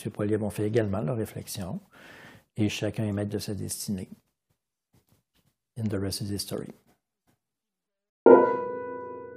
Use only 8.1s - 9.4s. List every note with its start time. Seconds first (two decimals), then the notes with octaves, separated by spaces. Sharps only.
8.26 A#4
8.31 B4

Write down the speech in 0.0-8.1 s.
Poilier ont fait également leur réflexion. Et chacun est maître de sa destinée. And the rest is history.